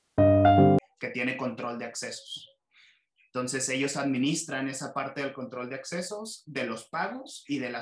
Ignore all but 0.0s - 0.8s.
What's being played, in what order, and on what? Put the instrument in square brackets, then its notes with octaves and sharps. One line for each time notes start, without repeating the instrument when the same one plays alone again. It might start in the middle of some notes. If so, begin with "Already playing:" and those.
[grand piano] G2 D#5
F5
D3 G3 C4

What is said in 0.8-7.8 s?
que tiene control de accesos. Entonces ellos administran esa parte del control de accesos, de los pagos y de la